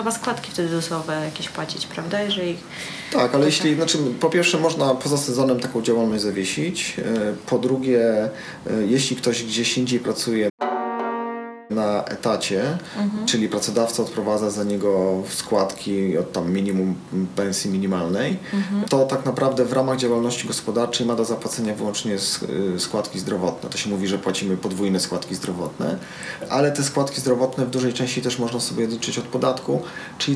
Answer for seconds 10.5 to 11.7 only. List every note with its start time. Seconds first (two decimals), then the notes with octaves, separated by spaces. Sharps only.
10.61 F#3 A#3 B3 D4
10.99 C#3